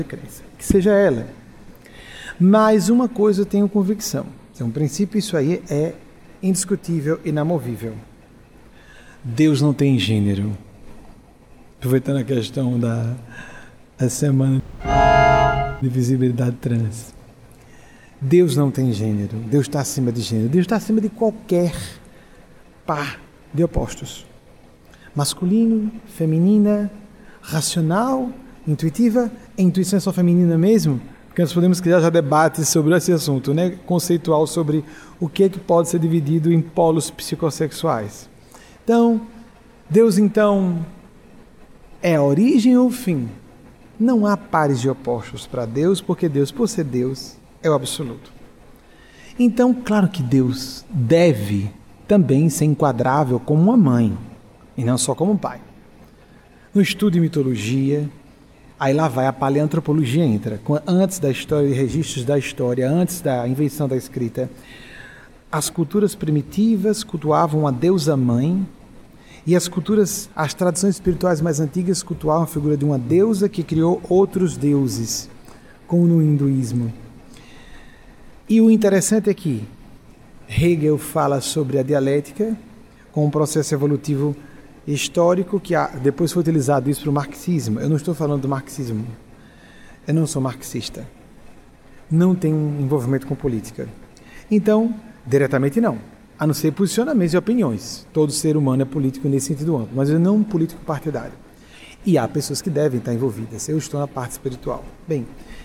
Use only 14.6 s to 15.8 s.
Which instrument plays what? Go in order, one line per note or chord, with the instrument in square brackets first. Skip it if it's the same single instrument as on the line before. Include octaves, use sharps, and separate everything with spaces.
[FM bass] E1 [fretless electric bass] C2 C#3 [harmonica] A3 E4 G#4 [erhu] F5